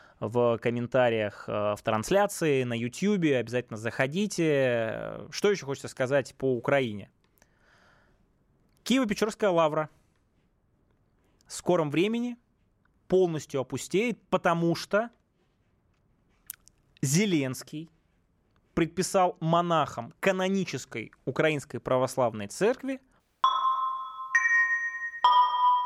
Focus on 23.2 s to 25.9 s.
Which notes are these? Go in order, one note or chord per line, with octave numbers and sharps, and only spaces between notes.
C6
A#6
B5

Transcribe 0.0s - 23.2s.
в комментариях э, в трансляции, на YouTube. Обязательно заходите. Что еще хочется сказать по Украине? Киево-Печорская лавра в скором времени полностью опустеет, потому что Зеленский предписал монахам канонической Украинской Православной Церкви